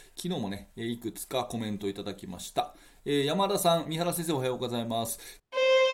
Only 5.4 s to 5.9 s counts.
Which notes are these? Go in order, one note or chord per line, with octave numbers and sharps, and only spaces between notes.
C5